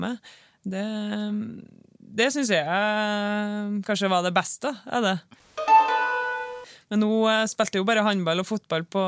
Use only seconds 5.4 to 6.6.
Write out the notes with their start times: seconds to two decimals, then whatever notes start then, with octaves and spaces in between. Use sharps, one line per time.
5.58 D#5
5.68 A4
5.78 C5
5.88 B4